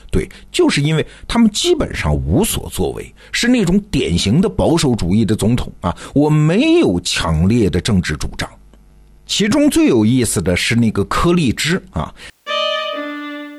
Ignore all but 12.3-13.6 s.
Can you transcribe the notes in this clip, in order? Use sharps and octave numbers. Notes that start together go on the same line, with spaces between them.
D5 D#5
D4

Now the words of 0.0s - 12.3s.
对，就是因为他们基本上无所作为，是那种典型的保守主义的总统啊。我没有强烈的政治主张。其中最有意思的是那个柯立芝啊，